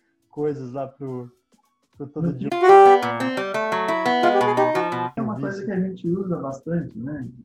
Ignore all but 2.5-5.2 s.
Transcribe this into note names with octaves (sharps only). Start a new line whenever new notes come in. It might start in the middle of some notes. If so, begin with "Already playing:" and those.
F4
F#4
G3 G4
B3
A#2
C4
G3
A3
F#3
E4
B3
G#3 F4
G4
B2
G#4
D#4 G4
F3 F#4
B2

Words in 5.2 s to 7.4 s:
É uma coisa que a gente usa bastante, né?